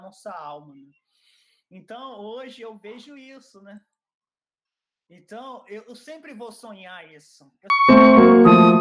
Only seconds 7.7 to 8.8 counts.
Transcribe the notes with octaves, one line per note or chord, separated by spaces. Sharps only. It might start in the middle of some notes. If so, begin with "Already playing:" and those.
Already playing: C#6
A3 C4
F#3 A#3
F3 A3 D#6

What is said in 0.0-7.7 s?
nossa alma, né? Então, hoje eu vejo isso, né? Então, eu, eu sempre vou sonhar isso. Eu